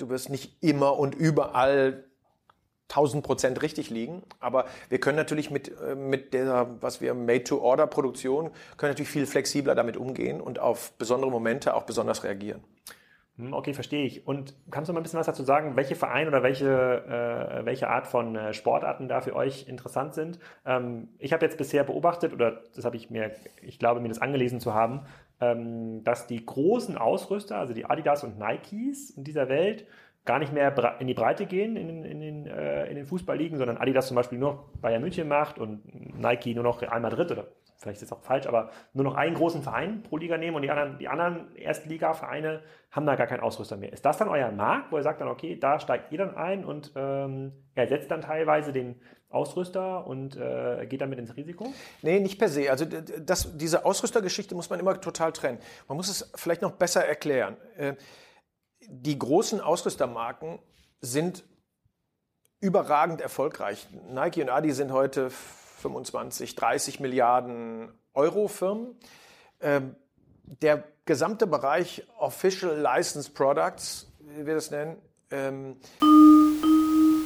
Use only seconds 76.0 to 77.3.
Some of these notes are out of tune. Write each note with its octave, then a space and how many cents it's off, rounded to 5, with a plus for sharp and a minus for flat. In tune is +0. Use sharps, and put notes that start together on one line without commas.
D#4 -35
D#4 +10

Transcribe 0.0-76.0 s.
Du wirst nicht immer und überall 1000 Prozent richtig liegen. Aber wir können natürlich mit, äh, mit der, was wir Made-to-Order-Produktion, können natürlich viel flexibler damit umgehen und auf besondere Momente auch besonders reagieren. Hm, okay, verstehe ich. Und kannst du mal ein bisschen was dazu sagen, welche Vereine oder welche, äh, welche Art von äh, Sportarten da für euch interessant sind? Ähm, ich habe jetzt bisher beobachtet, oder das habe ich mir, ich glaube, mir das angelesen zu haben, ähm, dass die großen Ausrüster, also die Adidas und Nikes in dieser Welt, gar nicht mehr in die Breite gehen in, in, in, äh, in den Fußballligen, sondern Adidas zum Beispiel nur Bayern München macht und Nike nur noch Real Madrid oder vielleicht ist das auch falsch, aber nur noch einen großen Verein pro Liga nehmen und die anderen, die anderen Erstliga-Vereine haben da gar keinen Ausrüster mehr. Ist das dann euer Markt, wo ihr sagt dann, okay, da steigt ihr dann ein und ähm, ersetzt dann teilweise den Ausrüster und äh, geht damit ins Risiko? Nee, nicht per se. Also das, diese Ausrüstergeschichte muss man immer total trennen. Man muss es vielleicht noch besser erklären. Äh, die großen Ausrüstermarken sind überragend erfolgreich. Nike und Adi sind heute 25, 30 Milliarden Euro Firmen. Ähm, der gesamte Bereich Official Licensed Products, wie wir das nennen, ähm,